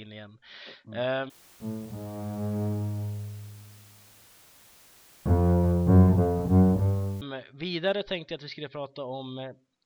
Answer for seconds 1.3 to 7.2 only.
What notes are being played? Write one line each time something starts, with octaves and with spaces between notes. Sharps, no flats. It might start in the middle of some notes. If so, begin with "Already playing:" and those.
A2
G#2
F2
F#2
F2
F#2
G2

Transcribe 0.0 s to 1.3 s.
in igen. Mm.